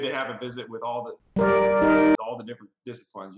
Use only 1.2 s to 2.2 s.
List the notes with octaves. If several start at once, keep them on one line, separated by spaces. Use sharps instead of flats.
G3 A#4 D5
D#4 A#4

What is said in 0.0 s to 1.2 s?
to have a visit with all the